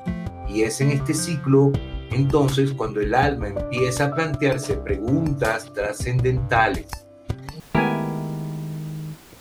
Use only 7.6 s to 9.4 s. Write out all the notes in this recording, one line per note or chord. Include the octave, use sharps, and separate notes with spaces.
D#3 G#3 A3 B3 E4 G4 A#4 G#5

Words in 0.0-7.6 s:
Y es en este ciclo entonces cuando el alma empieza a plantearse preguntas trascendentales